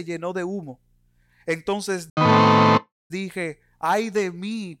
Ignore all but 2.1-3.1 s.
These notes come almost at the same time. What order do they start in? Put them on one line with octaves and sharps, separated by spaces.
D#3 B3 A2 A3 C4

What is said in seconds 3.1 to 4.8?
dije, Ay de mí,